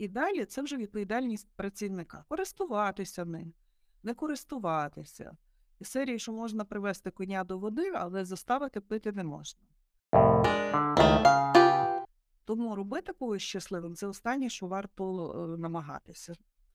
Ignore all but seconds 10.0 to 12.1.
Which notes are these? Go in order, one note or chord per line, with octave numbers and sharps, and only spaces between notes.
C2 F2 A2
G#3 D4 A#4
D3
C#2 D#3 A3 E4
C#3 F5
F4 G4 B4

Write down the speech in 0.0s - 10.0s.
І далі це вже відповідальність працівника. Користуватися ним, не користуватися. Із серії, що можна привести коня до води, але заставити пити не можна.